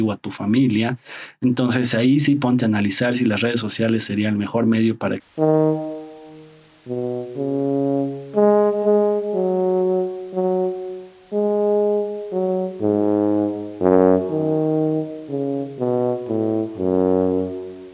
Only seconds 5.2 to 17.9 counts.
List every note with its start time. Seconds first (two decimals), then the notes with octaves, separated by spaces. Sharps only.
5.38 D#3
6.87 B2
7.36 C#3
8.35 G#3
8.84 G#3
9.34 F#3
10.33 F#3
11.33 G#3
12.32 F#3
12.81 G#2
13.81 F#2
14.30 D#3
15.29 C#3
15.79 B2
16.28 A2
16.78 F#2